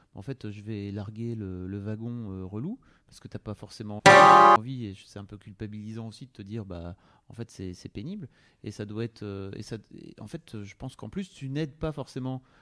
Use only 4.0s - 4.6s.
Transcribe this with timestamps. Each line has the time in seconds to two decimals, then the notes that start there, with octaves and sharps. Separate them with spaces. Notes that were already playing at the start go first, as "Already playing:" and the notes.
4.06 G3 F4 G#4 C#5 G5